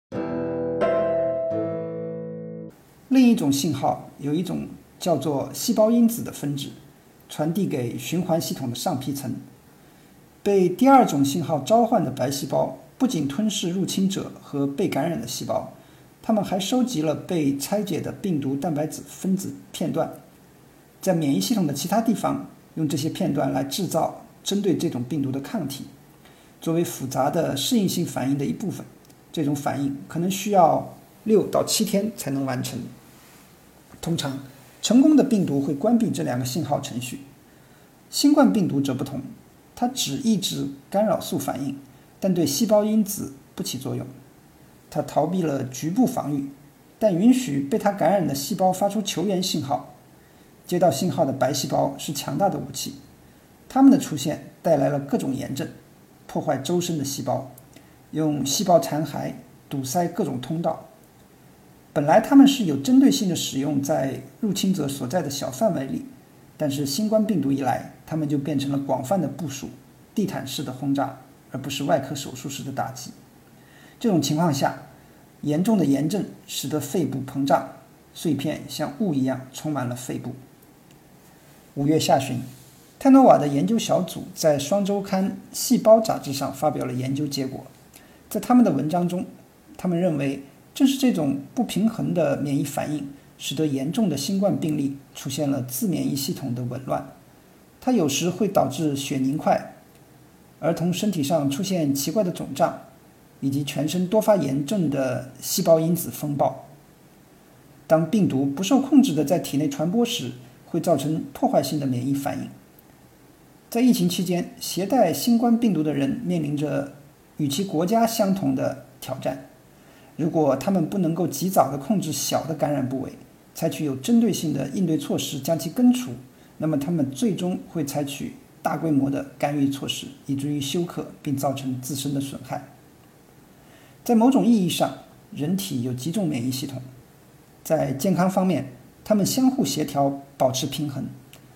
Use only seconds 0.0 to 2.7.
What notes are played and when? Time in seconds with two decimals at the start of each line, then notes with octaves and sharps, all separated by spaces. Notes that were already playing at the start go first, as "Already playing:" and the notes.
0.12 E2 B2 G3 B3 E4
0.81 C5 E5
1.50 A2 E3 A3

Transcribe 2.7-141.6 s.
另一种信号有一种叫做细胞因子的分子传递给循环系统的上皮层。被第二种信号召唤的白细胞不仅吞噬入侵者和被感染的细胞，它们还收集了被拆解的病毒蛋白质分子片段，在免疫系统的其他地方用这些片段来制造针对这种病毒的抗体，作为复杂的适应性反应的一部分。这种反应可能需要六到七天才能完成。通常，成功的病毒会关闭这两个信号程序。新冠病毒则不同。它只抑制干扰素反应，但对细胞因子不起作用。它逃避了局部防御，但允许被它感染的细胞发出求援信号。接到信号的白细胞是强大的武器，它们的出现带来了各种炎症，破坏周身的细胞，用细胞残骸堵塞各种通道。本来他们是有针对性的使用在入侵者所在的小范围里。但是新冠病毒一来，他们就变成了广泛的部署、地毯式的轰炸，而不是外科手术式的打击。这种情况下，严重的炎症使得肺部膨胀，碎片像雾一样充满了肺部。五月下旬，泰诺瓦的研究小组在双周刊《细胞》杂志上发表了研究结果。在他们的文章中，他们认为正是这种不平衡的免疫反应。使得严重的新冠病例出现了自免疫系统的紊乱，它有时会导致血凝块、儿童身体上出现奇怪的肿胀，以及全身多发炎症的细胞因子风暴。当病毒不受控制的在体内传播时，会造成破坏性的免疫反应。在疫情期间，携带新冠病毒的人面临着与其国家相同的挑战。如果他们不能够及早的控制小的感染部位，采取有针对性的应对措施将其根除，那么他们最终会采取大规模的干预措施，以至于休克并造成自身的损害。在某种意义上，人体有几种免疫系统，在健康方面，它们相互协调，保持平衡。